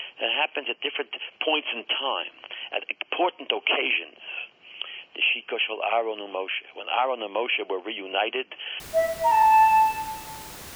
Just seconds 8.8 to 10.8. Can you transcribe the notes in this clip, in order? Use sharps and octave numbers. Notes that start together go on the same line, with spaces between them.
E5
A#5
A5